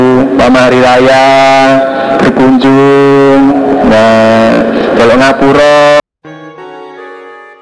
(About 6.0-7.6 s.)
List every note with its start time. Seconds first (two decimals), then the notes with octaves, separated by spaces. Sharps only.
6.25 D#3 E3 C#5
6.58 C#4 F#4 A4 A#5
6.97 G#4 A#4 D5